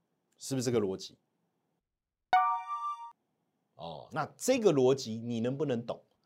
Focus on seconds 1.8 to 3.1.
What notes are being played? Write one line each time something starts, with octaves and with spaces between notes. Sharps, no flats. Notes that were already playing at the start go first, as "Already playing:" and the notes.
F#5 A#5 D6